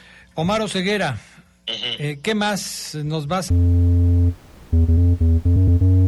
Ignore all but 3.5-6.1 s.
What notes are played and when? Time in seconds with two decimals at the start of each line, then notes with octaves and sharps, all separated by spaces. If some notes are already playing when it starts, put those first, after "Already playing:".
Already playing: F2
4.72 E2
4.88 E2
4.97 F2
5.20 E2
5.45 F2
5.56 F#2
5.67 F2
5.81 F#2